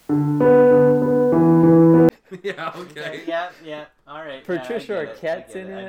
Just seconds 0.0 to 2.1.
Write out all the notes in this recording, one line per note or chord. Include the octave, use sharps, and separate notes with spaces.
D3
B3
D3
B3
E3
E3
B3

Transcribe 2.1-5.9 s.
yeah, Okay, okay. yeah, yeah. All right. Patricia yeah, I it, I Arquette's get in I it.